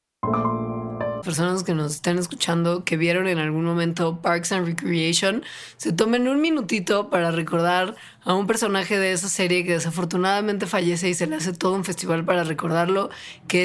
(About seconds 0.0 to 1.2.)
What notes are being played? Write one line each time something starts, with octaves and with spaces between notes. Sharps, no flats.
A#1 A#2 A3 C6
D6
C6
D5